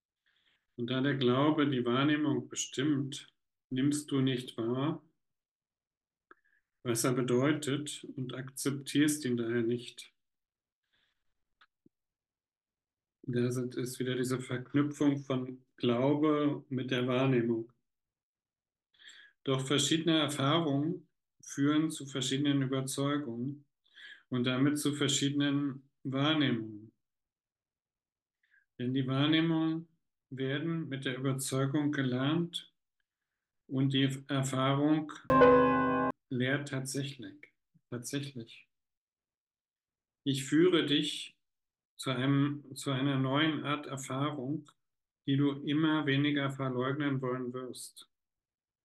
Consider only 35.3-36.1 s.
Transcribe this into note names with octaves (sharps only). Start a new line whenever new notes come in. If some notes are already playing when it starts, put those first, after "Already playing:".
Already playing: E2 C3 D#3 C5 C#5
B4